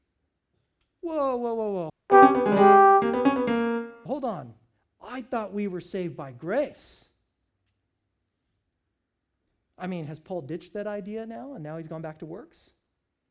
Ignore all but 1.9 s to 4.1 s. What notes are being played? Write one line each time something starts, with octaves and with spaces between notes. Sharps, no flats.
B3 G4
C#4
B3
G#3
G3
G#3 G4
A#3
B3
C#4
B3
A#3